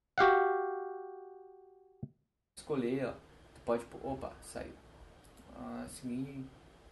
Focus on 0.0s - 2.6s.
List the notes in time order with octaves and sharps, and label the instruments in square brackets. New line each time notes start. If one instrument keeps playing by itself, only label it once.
[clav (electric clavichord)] F#4 G4 F5 F#5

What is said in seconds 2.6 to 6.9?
escolher, ó. Tu pode, opa, saiu. Assim,